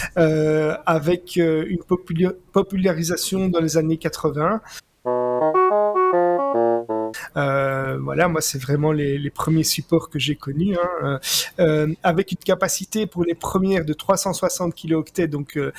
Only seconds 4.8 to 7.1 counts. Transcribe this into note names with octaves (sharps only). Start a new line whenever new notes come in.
B2
D#3
F#4
G#3
F#4
F3
C#4
A#2
A2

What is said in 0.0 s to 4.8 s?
avec une popularisation dans les années 80.